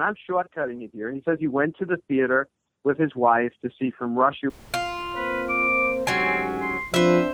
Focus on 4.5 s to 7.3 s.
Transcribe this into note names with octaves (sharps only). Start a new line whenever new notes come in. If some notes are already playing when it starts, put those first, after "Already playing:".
F4
A#3 C4 B4 C5
D6
D2 G#2 F#3 C4 C#4 G4 G#5
C6
F3 C4 D4 B4 C5 E5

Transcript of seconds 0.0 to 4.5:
I'm shortcutting it here. He says he went to the theater with his wife to see From Russia